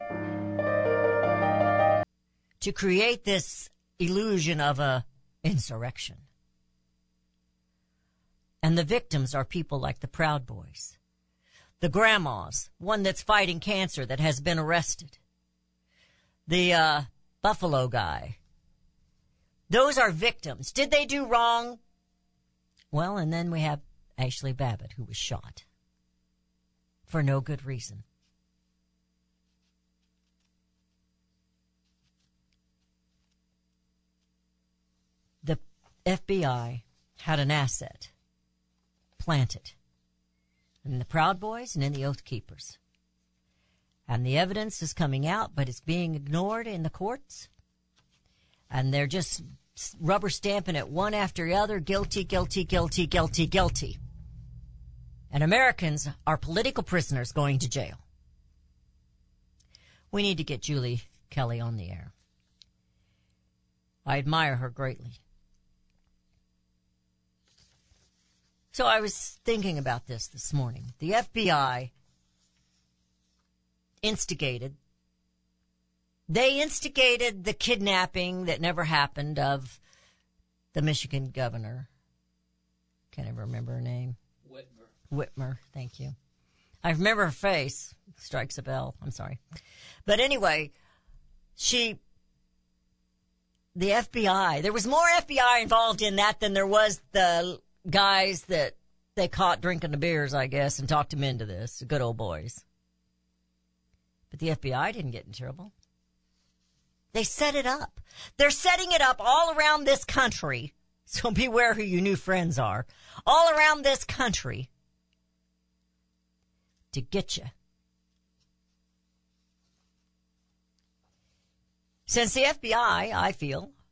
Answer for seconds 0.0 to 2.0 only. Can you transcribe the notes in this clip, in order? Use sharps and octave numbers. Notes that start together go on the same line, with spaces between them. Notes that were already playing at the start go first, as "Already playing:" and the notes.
Already playing: D5 F5
G#2 F3
D5
C5 D#5
A#4 D5
A#4 D5
G#2 F3 D5 F5
D#5 G5
D5 F5
D#5 G5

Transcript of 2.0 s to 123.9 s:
to create this illusion of a insurrection. And the victims are people like the Proud Boys, the grandmas, one that's fighting cancer that has been arrested, the uh, Buffalo guy. Those are victims. Did they do wrong? Well, and then we have Ashley Babbitt, who was shot for no good reason. The FBI had an asset planted in the Proud Boys and in the Oath Keepers. And the evidence is coming out, but it's being ignored in the courts. And they're just rubber stamping it one after the other guilty, guilty, guilty, guilty, guilty and Americans are political prisoners going to jail. We need to get Julie Kelly on the air. I admire her greatly. So I was thinking about this this morning. The FBI instigated, they instigated the kidnapping that never happened of the Michigan governor. Can't even remember her name. Whitmer. Thank you. I remember her face. Strikes a bell. I'm sorry. But anyway, she, the FBI, there was more FBI involved in that than there was the guys that they caught drinking the beers, I guess, and talked them into this. Good old boys. But the FBI didn't get in trouble. They set it up. They're setting it up all around this country. So beware who your new friends are. All around this country to get you. Since the FBI, I feel,